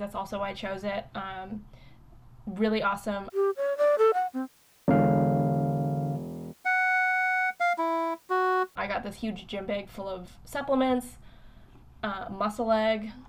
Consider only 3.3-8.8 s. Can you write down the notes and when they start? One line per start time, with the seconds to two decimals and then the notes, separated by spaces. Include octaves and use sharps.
3.34 G4
3.57 C#5
3.78 D5
3.98 A4
4.14 F#5
4.34 C4
4.88 E1 D3 F5
6.65 F#5
7.60 F5
7.78 E4
8.30 F#4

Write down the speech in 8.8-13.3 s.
I got this huge gym bag full of supplements, uh, muscle egg,